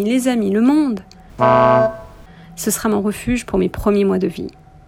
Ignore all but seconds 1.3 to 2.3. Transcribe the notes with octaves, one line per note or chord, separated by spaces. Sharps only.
B2 A3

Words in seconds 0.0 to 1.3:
les amis, le monde.